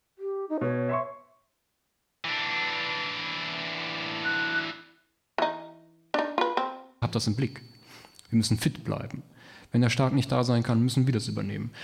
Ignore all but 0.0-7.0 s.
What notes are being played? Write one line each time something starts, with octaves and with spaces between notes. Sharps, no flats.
G4
D#4
B2 C#5
E5 C6 C#6
E3 D4
F#6
E3 D#4
D4 D#4
F4 B4
C4